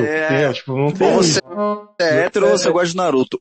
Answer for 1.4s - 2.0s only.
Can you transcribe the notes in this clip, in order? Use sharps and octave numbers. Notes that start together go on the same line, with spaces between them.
C3
F3
G#3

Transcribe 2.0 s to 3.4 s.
é hétero ou você gosta de Naruto.